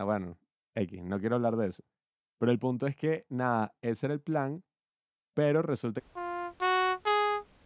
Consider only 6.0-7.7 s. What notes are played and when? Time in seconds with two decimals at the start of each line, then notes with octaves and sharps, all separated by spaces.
6.16 F4
6.61 F#4
7.06 G#4